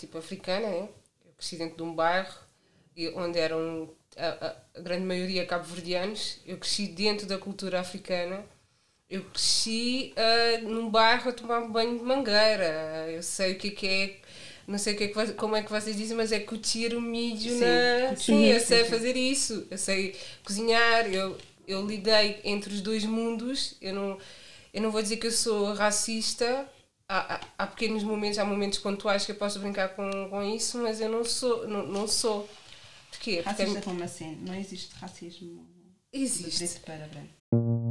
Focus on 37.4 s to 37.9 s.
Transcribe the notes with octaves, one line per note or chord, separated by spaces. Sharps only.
A#2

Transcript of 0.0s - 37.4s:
tipo africana, né? Eu cresci dentro de um bairro onde eram a, a- grande maioria cabo-verdianos. Eu cresci dentro da cultura africana. Eu cresci ah, num bairro a tomar banho de mangueira. Eu sei o que é que é. Não sei o que é que, como é que vocês dizem, mas é curtir o mídio Sim, na. Sim, eu sei fazer isso. Eu sei cozinhar. Eu, eu lidei entre os dois mundos. Eu não, eu não vou dizer que eu sou racista. Há, há, há pequenos momentos, há momentos pontuais que eu posso brincar com, com isso, mas eu não sou. Não, não sou. Porquê? Porque Racista como assim? Não existe racismo de existe. preto para branco.